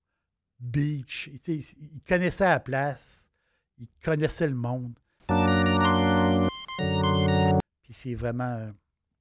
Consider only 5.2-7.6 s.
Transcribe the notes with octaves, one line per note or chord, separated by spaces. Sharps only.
F#2 F#3 A#3 D4 A5
A#5
A#5
A#5
C6
C6
F#2 D3 F#3 A#5
C6
A#5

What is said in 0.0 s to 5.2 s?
beach. Ils connaissaient la place, ils connaissaient le monde.